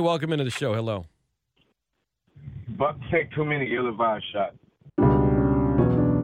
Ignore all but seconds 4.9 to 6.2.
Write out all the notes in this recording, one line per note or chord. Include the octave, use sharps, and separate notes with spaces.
C#2 B2 G3 D4
C#4
E2 B2 F#3 C#4
D4